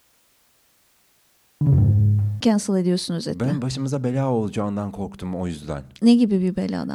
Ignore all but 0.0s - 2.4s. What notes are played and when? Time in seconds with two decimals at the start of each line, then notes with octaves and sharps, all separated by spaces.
1.61 D3
1.67 C#3
1.72 F2
1.78 G#2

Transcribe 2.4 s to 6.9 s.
cancel ediyorsun özetle? Ben başımıza bela olacağından korktum o yüzden. Ne gibi bir beladan